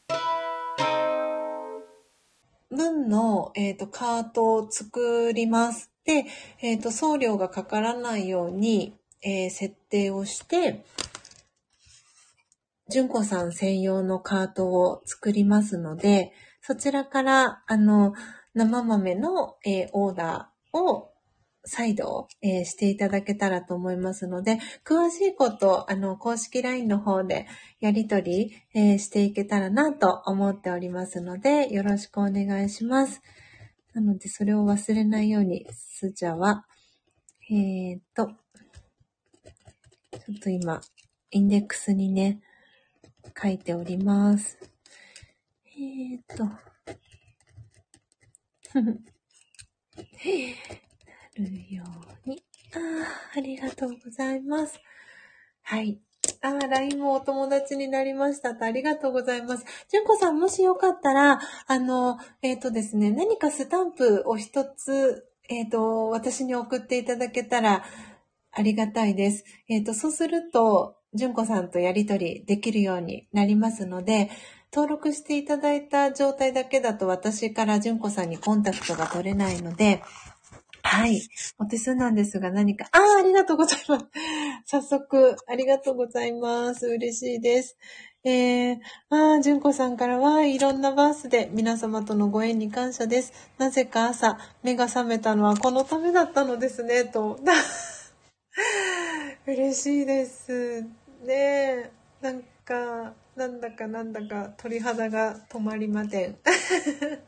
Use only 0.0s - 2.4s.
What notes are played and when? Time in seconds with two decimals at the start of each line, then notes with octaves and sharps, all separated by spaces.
0.10 E4 B4
0.78 C4 D#4 A4 G5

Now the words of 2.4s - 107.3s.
分の、えっ、ー、と、カートを作ります。で、えっ、と、送料がかからないように、え、設定をして、純子さん専用のカートを作りますので、そちらから、あの、生豆の、えー、オーダーを 再度、えー、していただけたらと思いますので、詳しいこと、あの、公式 LINE の方で やりとり、えー、していけたらなと思っておりますので、よろしくお願いします。なので、それを忘れないように、スジャは、えー、っと、ちょっと今、インデックスにね、書いております。えー、っと、るように。ああ、ありがとうございます。はい。ああ、LINE もお友達になりましたとありがとうございます。純子さん、もしよかったら、あの、えっ、ー、とですね、何かスタンプを一つ、えっ、ー、と、私に送っていただけたら、ありがたいです。えっ、ー、と、そうすると、純子さんとやりとりできるようになりますので、登録していただいた状態だけだと私から純子さんにコンタクトが取れないので、はい。お手数なんですが何か、ああ、ありがとうございます。早速、ありがとうございます。嬉しいです。えー、ああ、純子さんからはいろんなバースで皆様とのご縁に感謝です。なぜか朝、目が覚めたのはこのためだったのですね、と。嬉しいです。ねえ、なんか、なんだかなんだか鳥肌が止まりません。